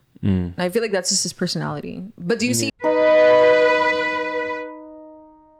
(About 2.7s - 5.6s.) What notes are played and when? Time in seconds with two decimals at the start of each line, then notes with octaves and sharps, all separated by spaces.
2.84 D#4 B4